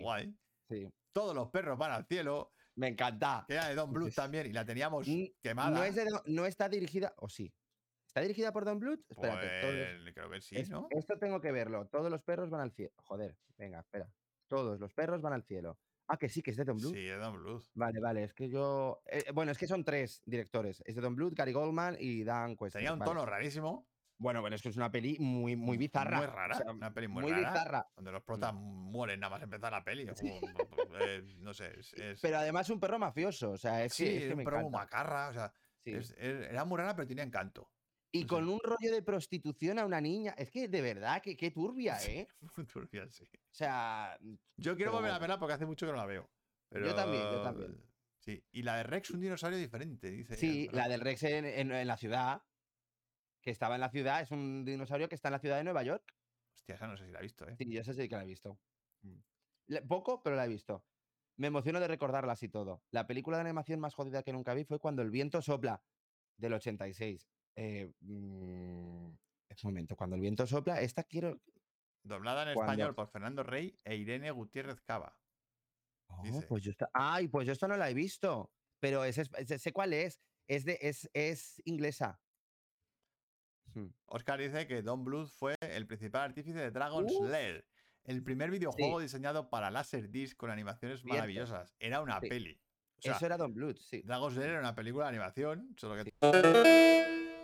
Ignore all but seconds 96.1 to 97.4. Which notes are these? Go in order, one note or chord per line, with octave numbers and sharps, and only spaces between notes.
D3
F#3
E3
A#3
E4